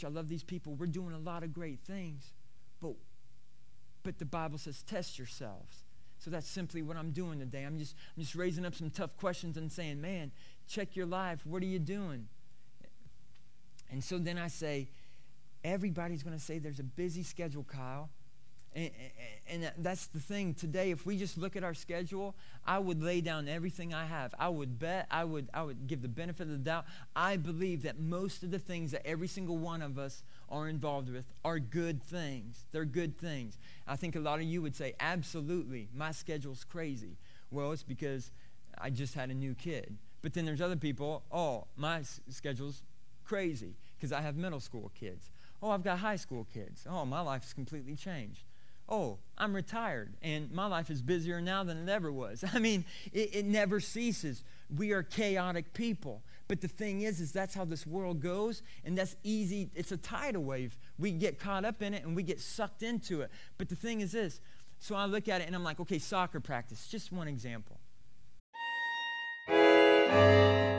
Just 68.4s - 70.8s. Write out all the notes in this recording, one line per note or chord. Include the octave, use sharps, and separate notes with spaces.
A#5
E4 G#4 B4 C#5 F5
G2 C4 G#4 D5 E5 A#5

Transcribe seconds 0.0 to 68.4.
I love these people. We're doing a lot of great things. But, but the Bible says, test yourselves. So that's simply what I'm doing today. I'm just, I'm just raising up some tough questions and saying, man, check your life. What are you doing? And so then I say, everybody's going to say there's a busy schedule, Kyle. And, and, that's the thing. Today if we just look at our schedule i would lay down everything i have. I would bet i would i would give the benefit of the doubt. I believe that most of the things that every single one of us are involved with are good things. They're good things. I think a lot of you would say absolutely. My schedule's crazy. Well it's because i just had a new kid. But then there's other people oh my schedule's crazy because i have middle school kids. Oh i've got high school kids. Oh my life's completely changed oh, I'm retired and my life is busier now than it ever was. I mean, it, it, never ceases. We are chaotic people. But the thing is, is that's how this world goes, and that's easy. It's a tidal wave. We get caught up in it and we get sucked into it. But the thing is this. So I look at it and I'm like, okay, soccer practice, just one example.